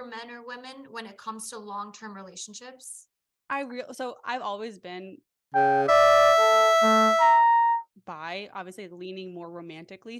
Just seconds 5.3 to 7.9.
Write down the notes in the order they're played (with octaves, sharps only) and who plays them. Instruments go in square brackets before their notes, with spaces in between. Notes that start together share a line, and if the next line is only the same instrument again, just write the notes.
[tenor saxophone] C#3 [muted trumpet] G5
[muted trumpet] D5 [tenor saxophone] E5
[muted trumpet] A4
A3
A#5